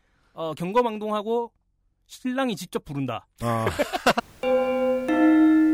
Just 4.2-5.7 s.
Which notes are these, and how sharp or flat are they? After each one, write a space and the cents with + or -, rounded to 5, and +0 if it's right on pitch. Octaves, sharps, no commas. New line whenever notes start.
B3 +25 C5 -25 G5 +30
D#4 +15 F5 +0